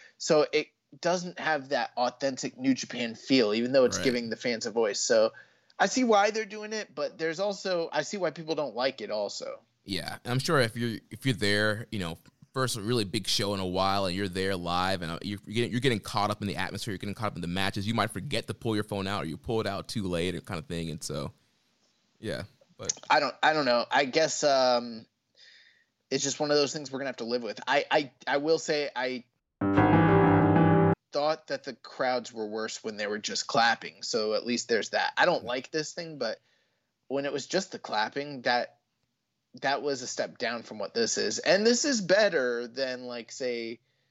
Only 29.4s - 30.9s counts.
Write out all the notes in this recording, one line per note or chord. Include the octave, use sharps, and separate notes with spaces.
G2
G#1
E3
G3
G2
G#1
E3
G3